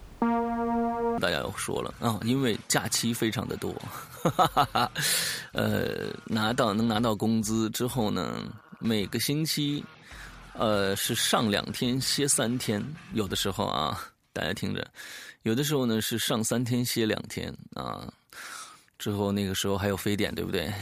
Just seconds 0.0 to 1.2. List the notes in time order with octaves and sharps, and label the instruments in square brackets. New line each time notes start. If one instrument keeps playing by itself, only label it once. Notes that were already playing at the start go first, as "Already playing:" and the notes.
[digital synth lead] A#3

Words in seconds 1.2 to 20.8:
大家又说了啊，因为假期非常的多，哈哈哈呃，拿到能拿到工资之后呢，每个星期呃是上两天歇三天，有的时候啊，大家听着，有的时候呢是上三天歇两天啊。之后那个时候还有非典，对不对